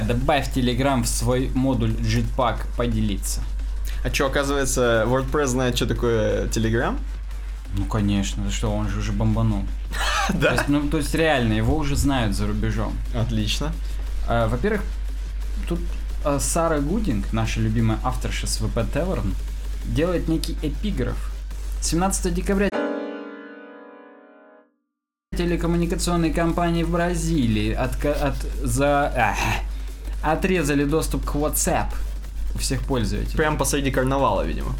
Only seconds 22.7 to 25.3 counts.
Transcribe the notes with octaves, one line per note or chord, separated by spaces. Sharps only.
G#3 A#3 B3 C#4 D4